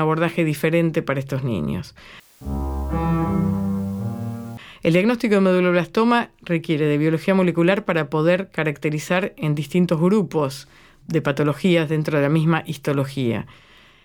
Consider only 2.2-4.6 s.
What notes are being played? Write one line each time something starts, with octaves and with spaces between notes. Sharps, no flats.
C#2
E3
G2
A#2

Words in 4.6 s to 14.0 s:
El diagnóstico de meduloblastoma requiere de biología molecular para poder caracterizar en distintos grupos de patologías dentro de la misma histología.